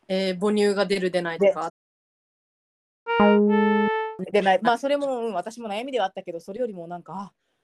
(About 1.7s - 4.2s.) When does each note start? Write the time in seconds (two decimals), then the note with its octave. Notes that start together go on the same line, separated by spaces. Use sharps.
3.08 A#4
3.20 G#3
3.49 A4